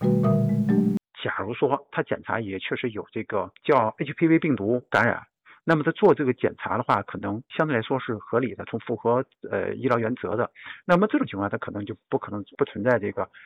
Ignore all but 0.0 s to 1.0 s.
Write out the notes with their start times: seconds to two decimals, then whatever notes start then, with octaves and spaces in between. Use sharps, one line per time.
0.01 B2 D#3 G3 A3 F#4 B4
0.23 A#2 D3 G3 A#4 E5 D#6
0.49 G#3
0.69 F#3 G#3 A3 D4 G4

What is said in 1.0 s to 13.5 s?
假如说他检查也确实有这个叫 HPV 病毒感染，那么他做这个检查的话，可能相对来说是合理的，从符合呃医疗原则的。那么这种情况，他可能就不可能不存在这个